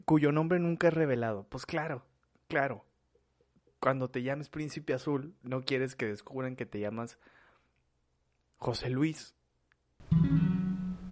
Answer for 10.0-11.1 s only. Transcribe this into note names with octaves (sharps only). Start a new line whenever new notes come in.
E3
F#3
C#4
D#3
F#3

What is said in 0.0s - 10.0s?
cuyo nombre nunca es revelado? Pues claro, claro. Cuando te llames príncipe azul, no quieres que descubran que te llamas José Luis.